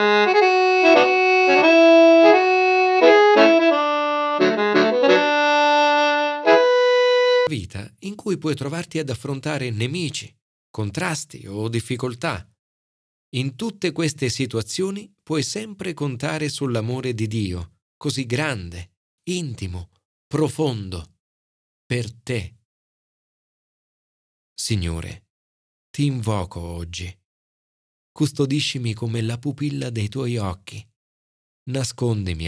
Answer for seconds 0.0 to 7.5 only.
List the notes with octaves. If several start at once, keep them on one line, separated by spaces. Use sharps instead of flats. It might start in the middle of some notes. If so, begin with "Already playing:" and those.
Already playing: G#3
F#4
G#4
F#4
E4
B3 D4 F#4
C#4
D4
E4
G#4
F#4
B3 E4 G#4
A3 C#4 E4
E4
D4
D3 F#3 A3
G#3
D3 F#3 A3
B3
C#4
F#3 B3 D4
E4 G#4 B4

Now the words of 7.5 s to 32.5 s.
vita in cui puoi trovarti ad affrontare nemici, contrasti o difficoltà. In tutte queste situazioni puoi sempre contare sull'amore di Dio, così grande, intimo, profondo, per te. Signore, ti invoco oggi. Custodiscimi come la pupilla dei tuoi occhi nascondimi